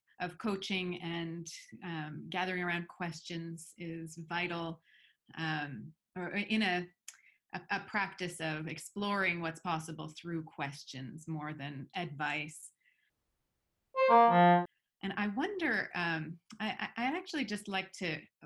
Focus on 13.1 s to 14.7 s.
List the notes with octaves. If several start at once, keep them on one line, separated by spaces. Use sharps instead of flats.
C5
A#3
F3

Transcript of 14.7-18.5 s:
And I wonder, um, I, I'd actually just like to